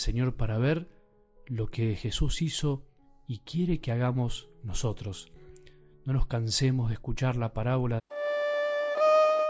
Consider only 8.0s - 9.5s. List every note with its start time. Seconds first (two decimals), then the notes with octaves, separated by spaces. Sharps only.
8.14 D5
8.98 D#5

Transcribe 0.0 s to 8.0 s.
Señor para ver lo que Jesús hizo y quiere que hagamos nosotros. No nos cansemos de escuchar la parábola